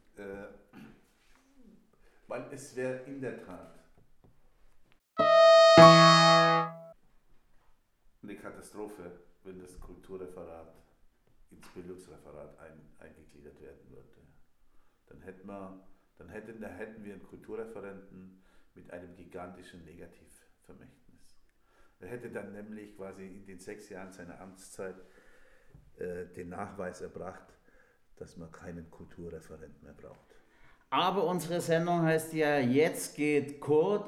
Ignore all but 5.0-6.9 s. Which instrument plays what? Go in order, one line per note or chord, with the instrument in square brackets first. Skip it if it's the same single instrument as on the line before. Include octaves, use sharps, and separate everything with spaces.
[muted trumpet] D#5 [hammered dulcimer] E5
[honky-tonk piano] E3 C#6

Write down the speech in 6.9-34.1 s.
eine Katastrophe, wenn das Kulturreferat ins Bildungsreferat ein, eingegliedert werden würde. Dann hätten wir, dann hätten, da hätten wir einen Kulturreferenten mit einem gigantischen Negativvermächtnis. Er hätte dann nämlich quasi in den sechs Jahren seiner Amtszeit äh, den Nachweis erbracht, dass man keinen Kulturreferent mehr braucht. Aber unsere Sendung heißt ja Jetzt geht Kurt